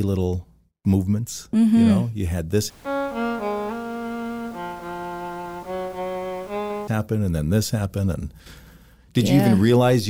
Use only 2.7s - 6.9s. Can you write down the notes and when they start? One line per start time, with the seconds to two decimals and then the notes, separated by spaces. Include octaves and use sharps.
2.85 C#4
3.14 A#3
3.42 G#3
3.70 A#3
4.54 F3
4.82 F3
5.65 F#3
5.95 F#3
6.50 G#3